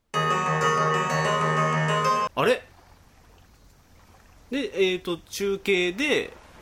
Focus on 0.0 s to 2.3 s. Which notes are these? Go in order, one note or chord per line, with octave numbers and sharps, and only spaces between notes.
D#2 G#4
F#3
D#2
C#3 A#4
D#2
F#3
D#2 C#5
G#3
D#2
D#3
D#2
G#3
C5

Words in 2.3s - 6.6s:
あれ？でえっ、と中継で